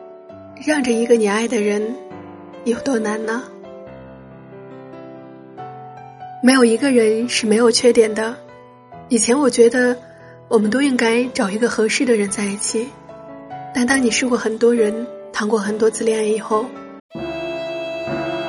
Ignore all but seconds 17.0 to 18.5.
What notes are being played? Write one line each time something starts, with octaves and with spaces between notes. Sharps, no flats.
C#2 C#3 E3 E5
C#2 C#3 E3